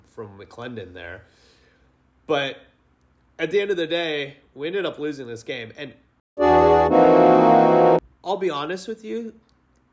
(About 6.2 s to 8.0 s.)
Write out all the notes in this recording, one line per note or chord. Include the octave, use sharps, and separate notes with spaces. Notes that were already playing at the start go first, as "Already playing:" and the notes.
E2 D4 F#4 G#4 D5
E3 F3 A#3 C4 D#4 F#4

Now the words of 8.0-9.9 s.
I'll be honest with you,